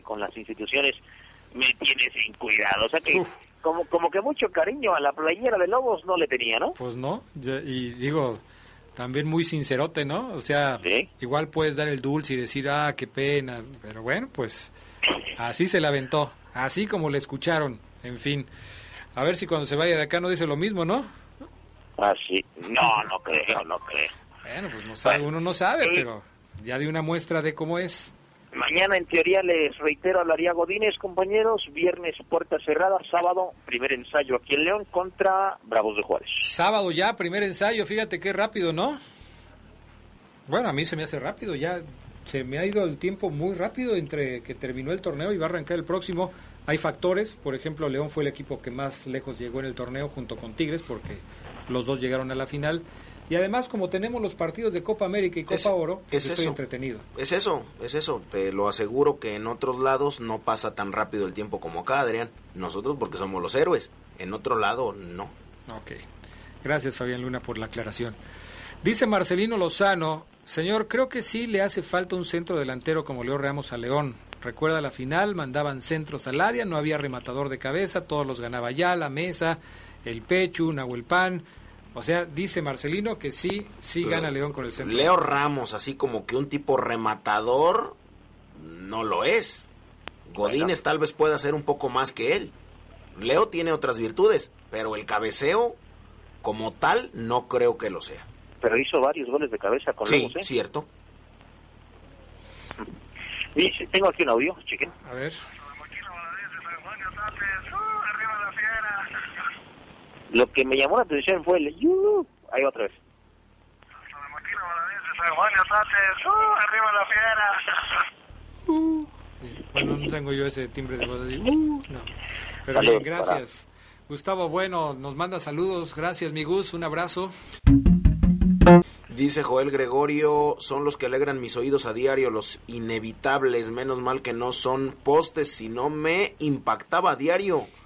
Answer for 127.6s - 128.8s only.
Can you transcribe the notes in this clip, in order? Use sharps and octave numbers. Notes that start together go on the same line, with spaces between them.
C#3
F3
D#3
F3
F#3
D#3
F3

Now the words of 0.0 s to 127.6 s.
con las instituciones me tiene sin cuidado. O sea que como, como que mucho cariño a la playera de Lobos no le tenía, ¿no? Pues no, y digo, también muy sincerote, ¿no? O sea, ¿Sí? igual puedes dar el dulce y decir, ah, qué pena, pero bueno, pues así se la aventó, así como le escucharon, en fin. A ver si cuando se vaya de acá no dice lo mismo, ¿no? Ah, sí. No, no creo, no creo. Bueno, pues no sabe, uno no sabe, pero ya de una muestra de cómo es. Mañana, en teoría, les reitero, hablaría Godínez, compañeros. Viernes, puerta cerrada. Sábado, primer ensayo aquí en León contra Bravos de Juárez. Sábado ya, primer ensayo. Fíjate qué rápido, ¿no? Bueno, a mí se me hace rápido. Ya se me ha ido el tiempo muy rápido entre que terminó el torneo y va a arrancar el próximo. Hay factores, por ejemplo, León fue el equipo que más lejos llegó en el torneo junto con Tigres porque los dos llegaron a la final. Y además, como tenemos los partidos de Copa América y Copa Es- Oro, es estoy eso. entretenido. Es eso, es eso. Te lo aseguro que en otros lados no pasa tan rápido el tiempo como acá, Adrián. Nosotros porque somos los héroes. En otro lado, no. Ok. Gracias, Fabián Luna, por la aclaración. Dice Marcelino Lozano, señor, creo que sí le hace falta un centro delantero como Leo Ramos a León. Recuerda la final, mandaban centros al área, no había rematador de cabeza, todos los ganaba ya, la mesa, el pecho, Nahuel Pan. O sea, dice Marcelino que sí, sí gana León con el centro. Leo Ramos, así como que un tipo rematador, no lo es. Godínez tal vez pueda ser un poco más que él. Leo tiene otras virtudes, pero el cabeceo como tal no creo que lo sea. Pero hizo varios goles de cabeza con Sí, Lobos, ¿eh? cierto. Tengo aquí un audio, chequen. A ver. Lo que me llamó la atención fue el "Yu". Ahí va otra vez. arriba la fiera. Bueno, no tengo yo ese timbre de voz así. Uh, no. Pero bien, gracias. Gustavo Bueno nos manda saludos. Gracias, mi Gus. Un abrazo.